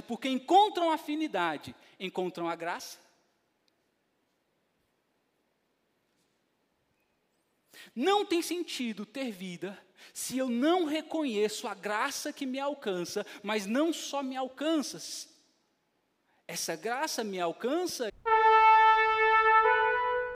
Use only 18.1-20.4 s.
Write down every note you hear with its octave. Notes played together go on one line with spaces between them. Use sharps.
A4
B4